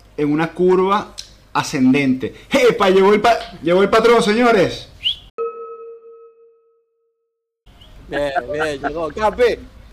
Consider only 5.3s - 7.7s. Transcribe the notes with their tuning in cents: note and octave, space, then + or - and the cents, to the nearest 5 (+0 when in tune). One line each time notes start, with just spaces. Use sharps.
A#4 -25